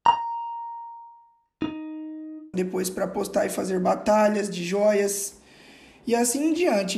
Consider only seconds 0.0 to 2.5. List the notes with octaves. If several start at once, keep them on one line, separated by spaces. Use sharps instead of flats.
A#5
D#4